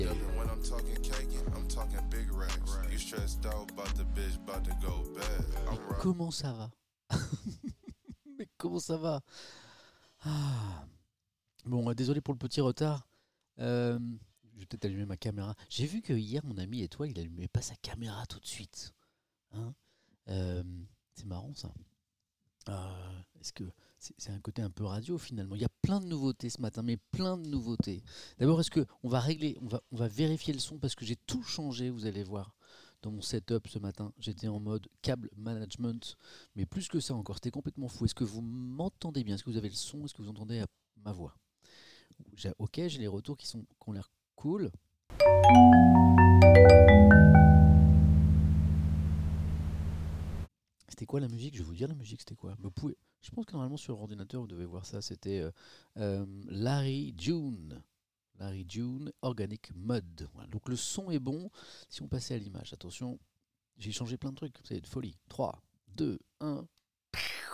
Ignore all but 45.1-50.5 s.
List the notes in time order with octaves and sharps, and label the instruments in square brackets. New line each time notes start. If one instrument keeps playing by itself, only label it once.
[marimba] D5
F#2
G#5
B3
F#5
F3
F#2
F#2
D#2 D5
B4
D#2
D5
G#3
D#3
D#2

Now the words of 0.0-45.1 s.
when I'm talking caking, I'm talking big racks. You stressed out about the bitch, about to go bad. I'm right. Comment ça va? Mais comment ça va? Ah. Bon, euh, désolé pour le petit retard. Euh, je vais peut-être allumer ma caméra. J'ai vu que hier, mon ami Étoile, il allumait pas sa caméra tout de suite. Hein Euh, c'est marrant ça. Euh, Est-ce que c'est un côté un peu radio finalement? Il y a plein de nouveautés ce matin, mais plein de nouveautés. D'abord, est-ce que on va régler, on va, on va vérifier le son? Parce que j'ai tout changé, vous allez voir, dans mon setup ce matin. J'étais en mode câble management, mais plus que ça encore, c'était complètement fou. Est-ce que vous m'entendez bien? Est-ce que vous avez le son? Est-ce que vous entendez ma voix? Ok, j'ai les retours qui, sont, qui ont l'air cool.